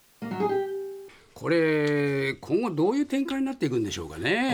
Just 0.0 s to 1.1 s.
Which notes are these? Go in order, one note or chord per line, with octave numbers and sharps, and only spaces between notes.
A#3
F#3
G#4
G4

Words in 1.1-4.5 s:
これ、今後、どういう展開になっていくんでしょうかね。